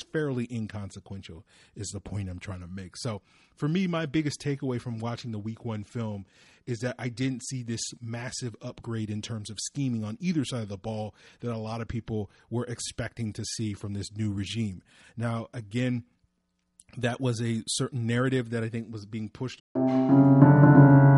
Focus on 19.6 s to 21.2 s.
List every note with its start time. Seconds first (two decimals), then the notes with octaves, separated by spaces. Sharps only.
19.75 C3
20.09 C#3
20.41 D3
20.63 D3
20.75 C#3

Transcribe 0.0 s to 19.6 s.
fairly inconsequential, is the point I'm trying to make. So for me, my biggest takeaway from watching the week one film is that I didn't see this massive upgrade in terms of scheming on either side of the ball that a lot of people were expecting to see from this new regime. Now, again, that was a certain narrative that I think was being pushed